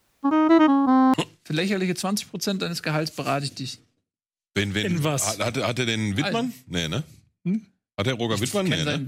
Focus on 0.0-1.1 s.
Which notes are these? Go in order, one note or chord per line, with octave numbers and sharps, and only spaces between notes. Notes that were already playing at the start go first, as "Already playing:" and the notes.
C#4
D#4
E4
D#4
C#4
C4